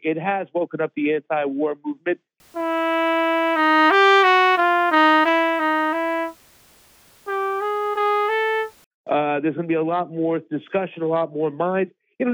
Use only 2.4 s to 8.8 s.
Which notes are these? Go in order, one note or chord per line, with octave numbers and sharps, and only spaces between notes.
E4
D#4
G4
F#4
F4
D#4
E4
D#4
E4
G4
G#4
G#4
A4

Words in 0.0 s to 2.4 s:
It has woken up the anti war movement.